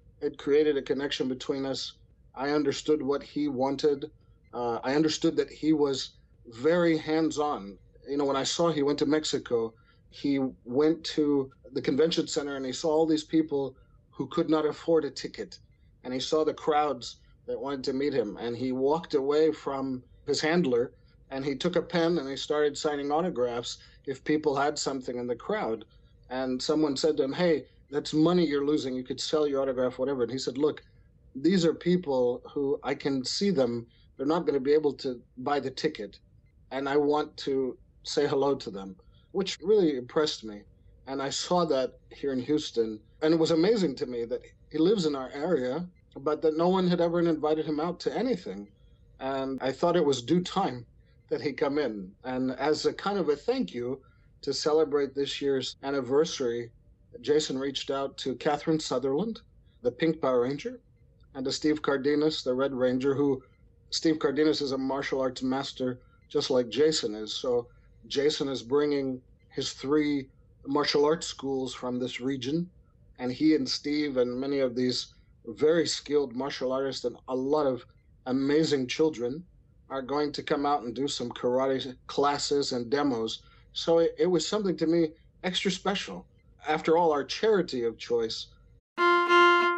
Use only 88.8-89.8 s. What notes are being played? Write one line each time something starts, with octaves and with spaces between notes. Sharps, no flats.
F4
F4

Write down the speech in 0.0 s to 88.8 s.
it created a connection between us. I understood what he wanted. Uh, I understood that he was very hands on. You know, when I saw he went to Mexico, he went to the convention center and he saw all these people who could not afford a ticket. And he saw the crowds that wanted to meet him. And he walked away from his handler and he took a pen and he started signing autographs if people had something in the crowd. And someone said to him, Hey, that's money you're losing. You could sell your autograph, whatever. And he said, Look, these are people who I can see them. They're not going to be able to buy the ticket. And I want to say hello to them, which really impressed me. And I saw that here in Houston. And it was amazing to me that he lives in our area, but that no one had ever invited him out to anything. And I thought it was due time that he come in. And as a kind of a thank you to celebrate this year's anniversary, Jason reached out to Catherine Sutherland, the Pink Power Ranger, and to Steve Cardenas, the Red Ranger, who Steve Cardenas is a martial arts master just like Jason is. So Jason is bringing his three martial arts schools from this region, and he and Steve and many of these very skilled martial artists and a lot of amazing children are going to come out and do some karate classes and demos. So it, it was something to me extra special. After all, our charity of choice